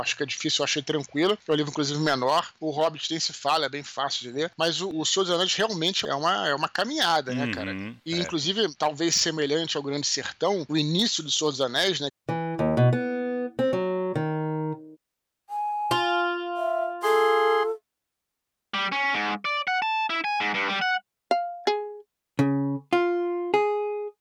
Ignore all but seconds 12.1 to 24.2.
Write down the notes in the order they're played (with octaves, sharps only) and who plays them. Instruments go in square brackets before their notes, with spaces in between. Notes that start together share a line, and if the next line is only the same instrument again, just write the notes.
[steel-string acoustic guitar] E3
D#2
B2
B3
C4
F#3
D#3
[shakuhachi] G#5
[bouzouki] F4
[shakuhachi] E5
[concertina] G#4 C6 [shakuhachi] A4
[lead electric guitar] G3
C#4
G#2
D5
F#5
A5
E4
G#5
G#2
G2
G3
F#5
[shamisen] F5
G#4
[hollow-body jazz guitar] C#3
F4
G#4